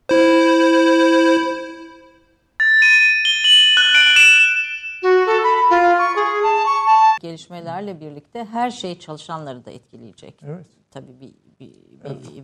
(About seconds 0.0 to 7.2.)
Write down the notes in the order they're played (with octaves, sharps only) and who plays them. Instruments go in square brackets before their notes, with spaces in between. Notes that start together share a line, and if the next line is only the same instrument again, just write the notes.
[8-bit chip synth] E4 C5
[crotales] A6
D#7
G7
F#7
F#6
D7
E7
[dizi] F#4
A4
B5
F4
C#6
G#4
A5
C#6
A5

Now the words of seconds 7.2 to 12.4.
gelişmelerle birlikte her şey çalışanları da etkileyecek. Evet. Tabii bir, bir, bir-